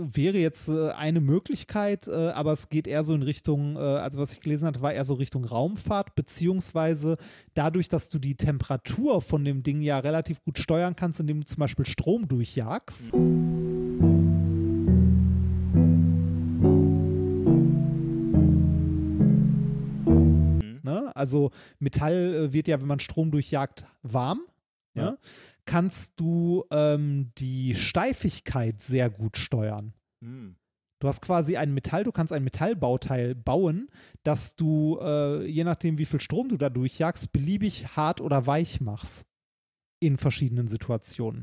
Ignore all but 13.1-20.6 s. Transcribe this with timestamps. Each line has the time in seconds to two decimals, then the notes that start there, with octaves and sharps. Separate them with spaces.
13.13 E3 B3 F#4
14.00 F#2 E3 A#3 E4
14.88 E2 B2 F#3
15.74 F#2 E3 B3
16.60 F#2 D#3 G#3 C#4 F#4
17.46 C#3 E3 A#3 E4
18.33 E2 C#3 E3 G#3 D#4
19.20 C#3 E3 G#3
20.07 E2 D#3 A#3 E4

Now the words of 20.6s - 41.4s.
Mhm. Ne? Also Metall wird ja, wenn man Strom durchjagt, warm. Ja. Ne? Kannst du ähm, die Steifigkeit sehr gut steuern. Hm. Du hast quasi ein Metall, du kannst ein Metallbauteil bauen, dass du, äh, je nachdem wie viel Strom du da durchjagst, beliebig hart oder weich machst. In verschiedenen Situationen.